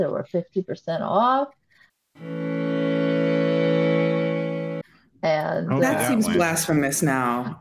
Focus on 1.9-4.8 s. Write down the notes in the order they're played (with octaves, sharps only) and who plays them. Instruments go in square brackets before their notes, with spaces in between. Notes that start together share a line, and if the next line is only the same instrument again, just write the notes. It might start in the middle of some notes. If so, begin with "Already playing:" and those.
[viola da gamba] E3 A3 C#4